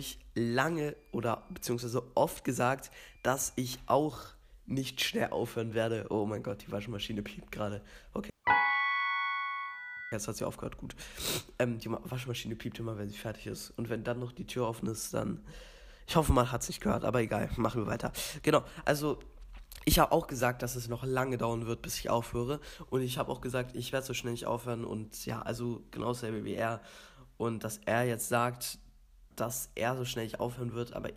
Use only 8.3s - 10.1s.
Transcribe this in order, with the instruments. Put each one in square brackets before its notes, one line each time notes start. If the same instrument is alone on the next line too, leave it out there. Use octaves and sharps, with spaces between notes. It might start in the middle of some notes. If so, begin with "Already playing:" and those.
[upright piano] G#5 A#5 B5 [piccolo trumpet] C#6 [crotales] F#6 B6